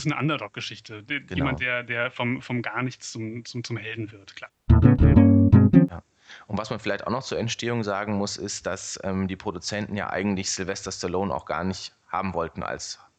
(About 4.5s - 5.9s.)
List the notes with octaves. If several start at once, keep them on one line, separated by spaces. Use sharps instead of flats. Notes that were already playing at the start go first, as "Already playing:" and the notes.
D#2 A2
A2 C#3 B3
D#1 D#2 A2 C#3
G2 A#3 C#4
G2 B2 G#3 C4
D#3 F3 C4 C#4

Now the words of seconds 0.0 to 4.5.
es ist eine Underdog-Geschichte. Genau. Jemand, der, der vom, vom gar nichts zum, zum, zum Helden wird, klar.